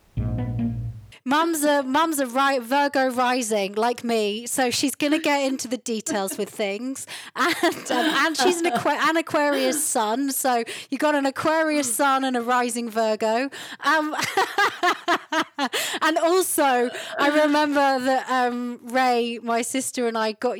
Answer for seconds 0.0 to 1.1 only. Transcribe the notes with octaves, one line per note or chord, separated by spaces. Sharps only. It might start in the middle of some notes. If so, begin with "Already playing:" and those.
A#1 G#2
B3
A#3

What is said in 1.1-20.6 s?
mum's a mum's a right Virgo rising, like me, so she's gonna get into the details with things, and um, and she's an, Aqu- an Aquarius sun, so you got an Aquarius sun and a rising Virgo. Um, and also, I remember that um, Ray, my sister, and I got